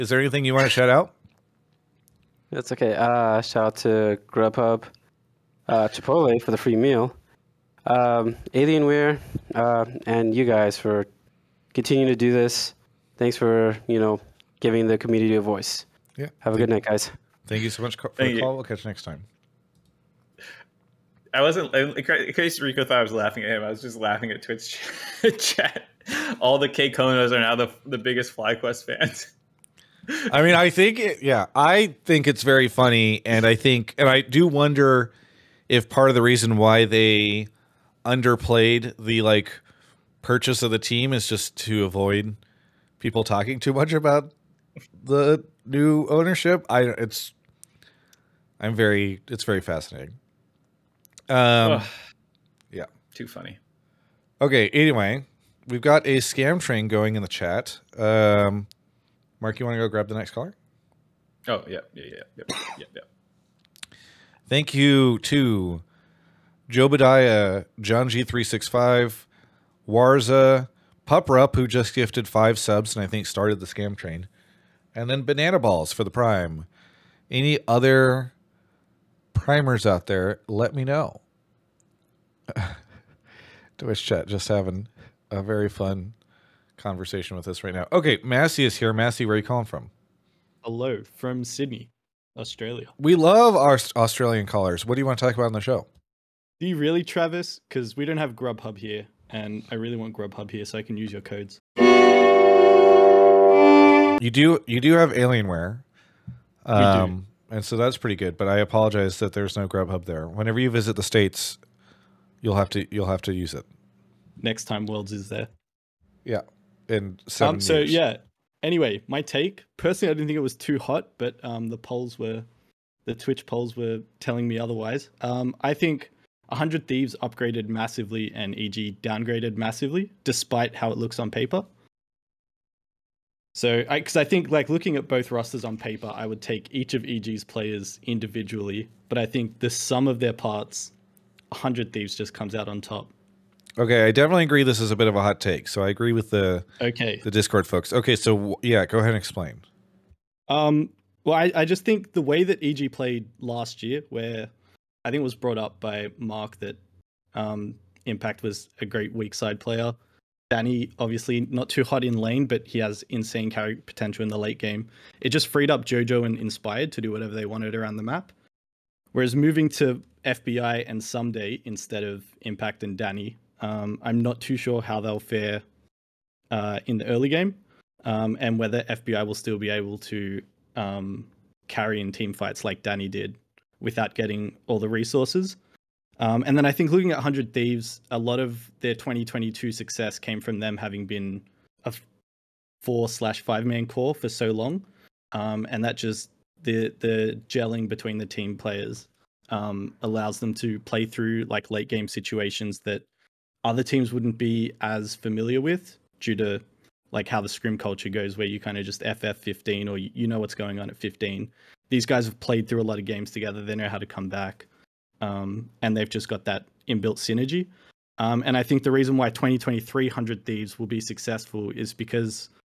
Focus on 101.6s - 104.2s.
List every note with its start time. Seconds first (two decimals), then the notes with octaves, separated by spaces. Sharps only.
101.78 G2 B3 F#4
102.20 F#4
103.52 D4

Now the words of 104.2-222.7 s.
You do you do have Alienware, do. um, and so that's pretty good. But I apologize that there's no Grubhub there. Whenever you visit the states, you'll have to you'll have to use it. Next time Worlds is there. Yeah, seven Um, so years. yeah. Anyway, my take. Personally, I didn't think it was too hot, but um, the polls were, the Twitch polls were telling me otherwise. Um, I think 100 Thieves upgraded massively and EG downgraded massively, despite how it looks on paper. So, because I, think like looking at both rosters on paper, I would take each of EG's players individually, but I think the sum of their parts, 100 Thieves just comes out on top. Okay, I definitely agree. This is a bit of a hot take. So I agree with the Okay. the Discord folks. Okay, so yeah, go ahead and explain. Um, well, I, I just think the way that EG played last year, where I think it was brought up by Mark that um, Impact was a great weak side player. Danny, obviously not too hot in lane, but he has insane carry potential in the late game. It just freed up JoJo and Inspired to do whatever they wanted around the map. Whereas moving to FBI and Ssumday instead of Impact and Danny, um, I'm not too sure how they'll fare uh, in the early game um, and whether FBI will still be able to um, carry in team fights like Danny did without getting all the resources. Um, and then I think looking at 100 Thieves, a lot of their 2022 success came from them having been a four slash five man core for so long. Um, and that just the the gelling between the team players um, allows them to play through like late game situations that other teams wouldn't be as familiar with due to like how the scrim culture goes where you kind of just ff 15 or you know what's going on at 15 these guys have played through a lot of games together. They know how to come back um, and they've just got that inbuilt synergy. Um, and i think the reason why 2023 100 thieves will be successful is because